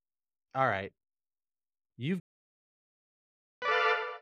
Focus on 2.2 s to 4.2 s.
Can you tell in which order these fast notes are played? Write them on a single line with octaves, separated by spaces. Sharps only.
B4 D5 A4 F5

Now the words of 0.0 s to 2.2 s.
All right you've